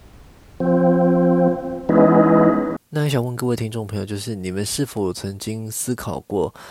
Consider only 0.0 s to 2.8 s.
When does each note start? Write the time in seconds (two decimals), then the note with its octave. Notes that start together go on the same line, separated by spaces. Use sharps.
0.60 F3 C4
1.89 E3 G#3 B3 C#4 D#4 E4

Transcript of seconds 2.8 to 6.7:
那想问各位听众朋友，就是你们是否曾经思考过